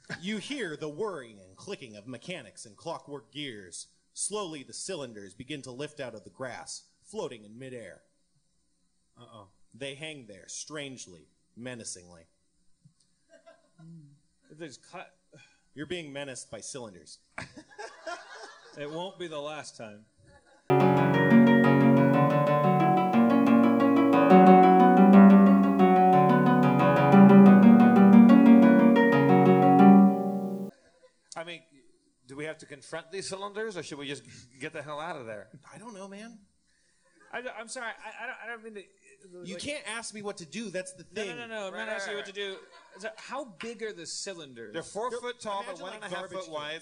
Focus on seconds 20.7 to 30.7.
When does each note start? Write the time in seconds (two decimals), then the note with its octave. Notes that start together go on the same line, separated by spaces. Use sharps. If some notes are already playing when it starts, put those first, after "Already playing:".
Already playing: C#3 D4 F#4
20.80 F#2
20.97 E3
21.14 A#4
21.30 A#3
21.47 A#4
21.64 C#3
21.80 A#3
21.97 E3
22.13 D3
22.30 D3
22.47 D3
22.63 F#3
22.80 E4
22.97 E4
23.13 A#2
23.30 C#4
23.46 A#2
23.63 E4
23.80 C#4
23.96 E4
24.13 E2
24.30 F#3
24.46 F#3
24.63 E4
24.80 B3
24.97 G3
25.13 G2
25.30 G2
25.46 C#4
25.63 C#4
25.79 F#3
25.96 C#4
26.13 D3
26.29 B3
26.46 B3
26.63 C#3
26.79 E2
26.96 C#3
27.12 G3
27.29 G3
27.46 B2
27.62 A#3
27.80 B2
27.96 G3
28.13 A#3
28.29 C#4
28.46 A#3
28.62 E3
28.79 A#3
28.96 A#4
29.12 C#3
29.29 F#3
29.45 F#3
29.62 C#4
29.79 G3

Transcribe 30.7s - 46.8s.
I mean, do we have to confront these cylinders, or should we just get the hell out of there? I don't know, man. I, am sorry. I, I, don't, I don't mean to. You can't ask me what to do. That's the thing. no, no, no. I'm Right, not asking you what to do. So how big are the cylinders? They're 4 They're- foot tall, but imagine one like and a half garbage foot wide,